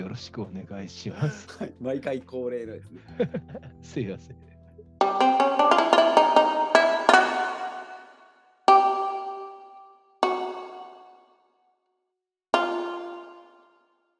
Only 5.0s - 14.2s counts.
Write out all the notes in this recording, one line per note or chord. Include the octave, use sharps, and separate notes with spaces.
G3
C4
C#4
D4
F4
E4
F4
E4
D#4
D#4
E4
F4
F#4
G4
F#4
F4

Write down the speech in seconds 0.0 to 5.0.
よろしくお願いします。はい、毎回恒例のですね。すいません。